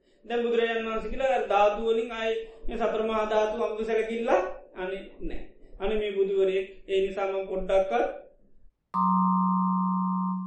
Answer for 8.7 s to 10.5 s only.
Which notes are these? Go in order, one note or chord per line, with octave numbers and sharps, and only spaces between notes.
F#3 A#5 C6 D6 D#6